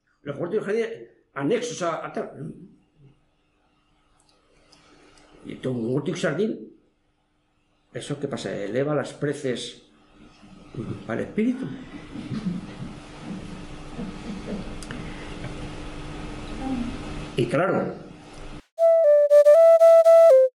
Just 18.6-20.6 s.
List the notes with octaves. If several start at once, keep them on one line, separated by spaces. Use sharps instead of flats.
E5
D5
D5
D5
E5
E5
E5
C5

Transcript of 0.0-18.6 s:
Los huertos y jardines anexos a, y todo un huerto sardín eso que pasa eleva las preces al espíritu y claro